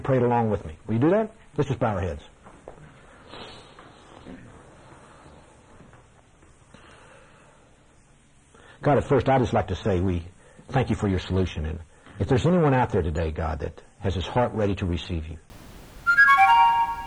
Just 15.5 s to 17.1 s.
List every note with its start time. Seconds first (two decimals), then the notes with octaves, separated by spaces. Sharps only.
16.07 F6
16.17 G#6
16.27 C#6
16.37 G5
16.47 A#5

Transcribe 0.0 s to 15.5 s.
to pray it along with me. Will you do that? Let's just bow our heads. God, at first, I'd just like to say we thank you for your solution. And if there's anyone out there today, God, that has his heart ready to receive you,